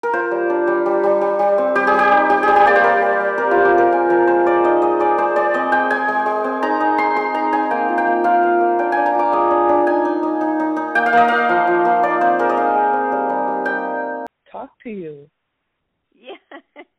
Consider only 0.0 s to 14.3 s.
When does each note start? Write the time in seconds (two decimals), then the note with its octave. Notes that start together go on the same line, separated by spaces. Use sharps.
0.03 A#4
0.13 F4 C5
0.31 G3
0.50 D4
0.67 G3
0.86 G3
1.03 G3
1.21 G3
1.39 G3
1.58 C4
1.75 G3 G4
1.87 G#4
1.94 G3 G4
2.12 D#4
2.30 G3 G4
2.43 G3 G#4
2.56 G4
2.66 A#3 D5
2.76 C5
2.84 G3 A#4
3.02 G3
3.20 G3
3.38 C4 A#4
3.51 F3 F4
3.65 G4
3.74 G#3 A#4
3.92 C4 G#5
4.10 F3 A#4
4.27 G#3 C5
4.46 G#3 D5
4.64 D#4 D#5
4.82 G#3 D#5
5.00 G#3 D5
5.18 G#3 C5
5.36 G#3 D5
5.54 C4 D#5
5.72 G#3 G5
5.91 G#3 G#5
6.08 G#3
6.26 G#3
6.44 C4
6.63 D#4 A#5
6.80 D#4
6.98 D#4 C6
7.16 G#3 C6
7.34 D#4 A#5
7.53 D#4 G#5
7.71 A#3 G5
7.89 F4
7.98 G5
8.07 A#3
8.24 F4 F5
8.43 A#3
8.61 A#3
8.79 D4 G5
8.92 D4 G#5
9.06 A#5
9.15 F4 D6
9.32 G#3 D#6
9.51 D4
9.69 D4
9.87 D#4 G#5
10.05 D#4
10.23 D#4
10.41 D#4
10.60 D#4
10.76 D#4
10.95 A#3 G5
11.06 F5
11.13 A#3 D#5
11.28 A#3 F5
11.49 F3
11.67 F3
11.85 A#3
12.03 D#4 D5
12.21 C4 C5
12.39 G#3 A#4
12.49 D#5
12.57 D#4 F5
12.75 G#3
12.93 C4
13.12 G3
13.29 G3
13.48 G3
13.65 G3 G5